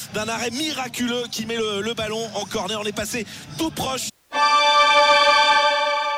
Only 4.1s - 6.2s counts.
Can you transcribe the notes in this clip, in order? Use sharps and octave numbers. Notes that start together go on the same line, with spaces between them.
D5 A5 D6 G6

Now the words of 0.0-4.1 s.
d'un arrêt miraculeux qui met le, le ballon en corner. On est passé tout proche